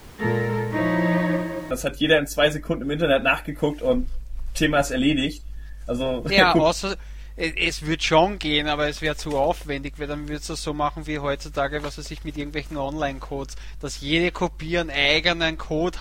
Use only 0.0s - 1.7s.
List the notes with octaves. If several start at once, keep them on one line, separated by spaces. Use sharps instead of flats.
A#2 G#3 A4 A#4
F3 D#4 E4 C#5